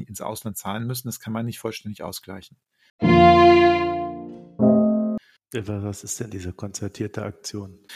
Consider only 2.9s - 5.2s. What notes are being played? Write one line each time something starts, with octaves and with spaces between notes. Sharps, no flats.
F2 D3 F3 A#3 F4
A3 C4 G4 C5 D#5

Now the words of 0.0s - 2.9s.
ins Ausland zahlen müssen. Das kann man nicht vollständig ausgleichen.